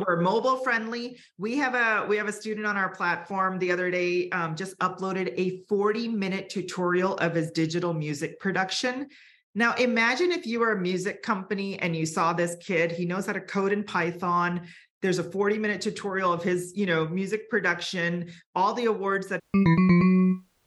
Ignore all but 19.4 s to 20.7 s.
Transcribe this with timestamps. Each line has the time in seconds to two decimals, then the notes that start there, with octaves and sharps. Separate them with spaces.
19.54 G3
19.66 E3
19.77 F#3
19.89 F3
20.01 F#3